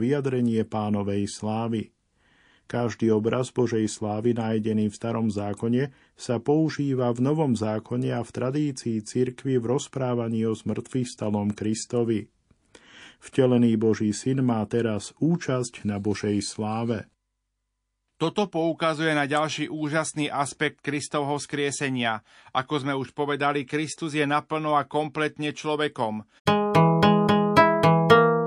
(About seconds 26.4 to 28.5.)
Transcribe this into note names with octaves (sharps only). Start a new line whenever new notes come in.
G#3
E3
G#3
G#3
E4
E3
A#3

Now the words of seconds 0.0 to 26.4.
vyjadrenie pánovej slávy. Každý obraz Božej slávy nájdený v starom zákone sa používa v novom zákone a v tradícii cirkvi v rozprávaní o smrtvých stalom Kristovi. Vtelený Boží syn má teraz účasť na Božej sláve. Toto poukazuje na ďalší úžasný aspekt Kristovho skriesenia. Ako sme už povedali, Kristus je naplno a kompletne človekom